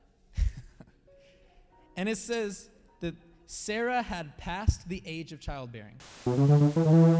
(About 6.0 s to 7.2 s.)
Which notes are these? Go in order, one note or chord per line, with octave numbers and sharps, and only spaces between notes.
B2
C#3
D3
D3
E3
D#3
E3